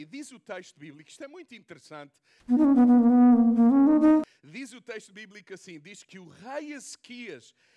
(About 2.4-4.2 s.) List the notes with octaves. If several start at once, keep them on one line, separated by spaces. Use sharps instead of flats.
B3
D#4
C#4
B3
B3
A#3
B3
A#3
A#3
C#4
D#4
D#4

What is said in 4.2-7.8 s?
diz o texto bíblico assim, diz que o rei Ezequias